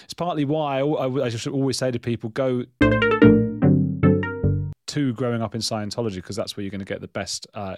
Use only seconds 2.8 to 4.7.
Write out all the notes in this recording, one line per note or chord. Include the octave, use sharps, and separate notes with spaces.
A#1 A2 A3 D4 C5
C5
A#4
A4
A#1 A2 A3 D4 A#4
G2 D3 F#3 C4
G2 D3 F#3 C4 A4
A#4
G1 G2 D3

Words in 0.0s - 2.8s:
It's partly why I, I, I just always say to people, go